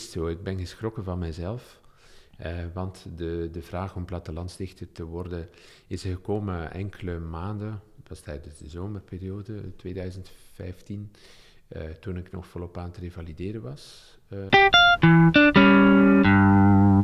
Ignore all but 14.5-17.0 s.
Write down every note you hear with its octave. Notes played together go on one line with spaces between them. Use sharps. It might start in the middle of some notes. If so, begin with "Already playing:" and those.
G4
F5
E3
D4
G3 C#4
G2